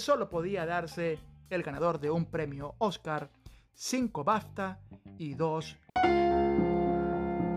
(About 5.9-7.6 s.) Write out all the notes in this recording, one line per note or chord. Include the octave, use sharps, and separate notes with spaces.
F#5
C#2 F4 F5
C#2
F3
C#3
C#2
F3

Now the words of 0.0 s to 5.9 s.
solo podía darse el ganador de un premio Oscar, cinco BAFTA y dos